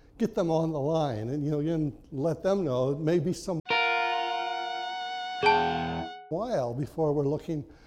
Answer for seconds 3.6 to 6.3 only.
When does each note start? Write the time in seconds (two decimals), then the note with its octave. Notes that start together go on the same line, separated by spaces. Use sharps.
3.70 F4 A#4 F#5
5.43 E2 G#4 G5 A5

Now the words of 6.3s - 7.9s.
while before we're looking